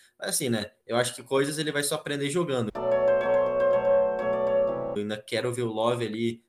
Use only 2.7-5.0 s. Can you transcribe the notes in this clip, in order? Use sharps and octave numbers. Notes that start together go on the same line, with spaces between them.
B2 F#3 A3 D5
C#5
C5
B2 F#3 A3 C#5
C5
C#5
C5
B2 F#3 A3 C#5
C5
B2 F#3 A3 C#5
D5
C#5
C3 E3 G3